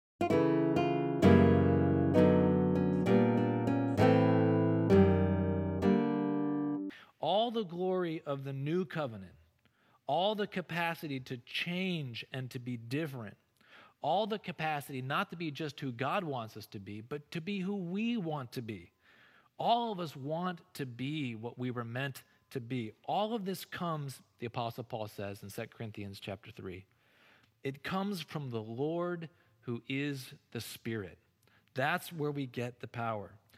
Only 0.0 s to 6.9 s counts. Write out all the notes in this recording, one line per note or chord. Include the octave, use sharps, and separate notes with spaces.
F4
C#3 E3 A3 E4
F4
F#2 C#3 E3 G3 A#3 E4
F#2 D3 F#3 B3 D#4
C#4
A#2 G3 B3 D4
D4
C#4
A2 E3 A3 C4 D#4
F#2 D#3 G3
D3 G3 A#3 D4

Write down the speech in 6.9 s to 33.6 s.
All the glory of the new covenant, all the capacity to change and to be different, all the capacity not to be just who God wants us to be, but to be who we want to be. All of us want to be what we were meant to be. All of this comes, the Apostle Paul says in 2 Corinthians chapter 3. It comes from the Lord who is the Spirit. That's where we get the power.